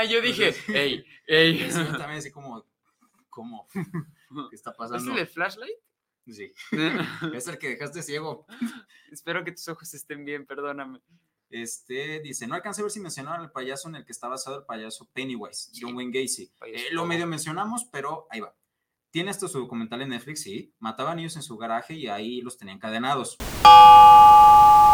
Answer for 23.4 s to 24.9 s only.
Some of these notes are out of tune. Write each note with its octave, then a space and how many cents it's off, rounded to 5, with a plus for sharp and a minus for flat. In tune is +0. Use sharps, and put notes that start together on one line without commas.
G#5 +20 D6 +0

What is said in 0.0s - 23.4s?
Ah, yo dije, Entonces, ey, ey. Yo también así como, ¿cómo? ¿Qué está ¿Es pasando? el de flashlight? Sí, es el que dejaste ciego. Espero que tus ojos estén bien, perdóname. Este dice, no alcancé a ver si mencionaron el payaso en el que está basado el payaso Pennywise, John Wayne Gacy. Eh, lo medio mencionamos, pero ahí va. Tiene hasta su documental en Netflix, sí. Mataba niños en su garaje y ahí los tenía encadenados.